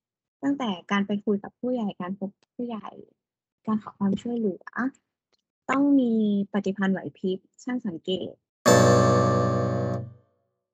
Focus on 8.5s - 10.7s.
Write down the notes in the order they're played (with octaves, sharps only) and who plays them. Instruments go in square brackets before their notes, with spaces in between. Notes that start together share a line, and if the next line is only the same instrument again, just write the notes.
[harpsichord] B1 G2 A5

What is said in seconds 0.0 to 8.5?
ตั้งแต่การไปคุยกับผู้ใหญ่การพบผู้ใหญ่การขอความช่วยเหลือต้องมีปฏิภาณไหวพริบช่างสังเกต